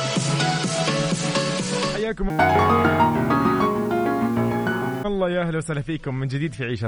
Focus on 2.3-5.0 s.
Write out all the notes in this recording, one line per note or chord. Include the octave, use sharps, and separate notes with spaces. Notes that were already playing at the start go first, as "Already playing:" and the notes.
Already playing: D#3
F#2 F#5
G#5
F#1 C#6
A#3 D#6
D#3 F6
A#2 A#5
C2
C#4 D#6
F#3 D#6
G#3 C#6
A#2
F4
C#4
A#2
A#1
A#1 G#5
F#3 F#6
C3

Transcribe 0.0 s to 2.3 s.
حياكم